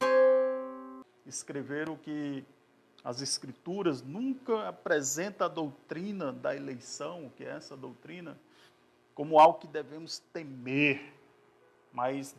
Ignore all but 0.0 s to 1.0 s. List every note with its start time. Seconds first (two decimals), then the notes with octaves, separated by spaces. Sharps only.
0.01 C4 G4 C5 C#5 G#5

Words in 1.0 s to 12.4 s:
escreveram que as Escrituras nunca apresentam a doutrina da eleição, que é essa doutrina, como algo que devemos temer, mas